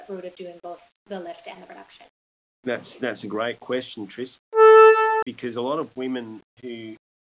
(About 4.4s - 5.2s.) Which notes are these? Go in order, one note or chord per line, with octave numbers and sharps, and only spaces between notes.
A4